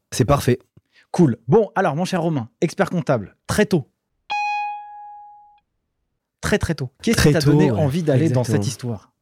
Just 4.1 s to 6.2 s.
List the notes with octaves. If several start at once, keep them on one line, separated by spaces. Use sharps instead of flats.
G#5